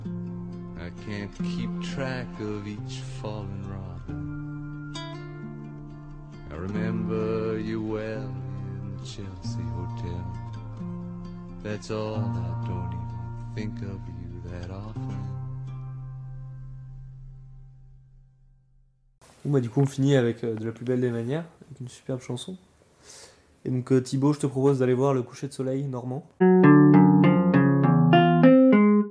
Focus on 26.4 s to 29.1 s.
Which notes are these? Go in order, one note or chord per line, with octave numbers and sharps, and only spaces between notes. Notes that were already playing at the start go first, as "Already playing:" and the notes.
Already playing: F#3
D3
F#2
F3
C#3
E2
F4
C4
G#3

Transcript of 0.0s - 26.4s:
I can't keep track of each fallen robin. I remember you well in the Chelsea Hotel. That's all, I don't even think of you that often. Bon, bah, du coup, on finit avec euh, de la plus belle des manières, avec une superbe chanson. Et donc, euh, Thibaut, je te propose d'aller voir le coucher de soleil normand.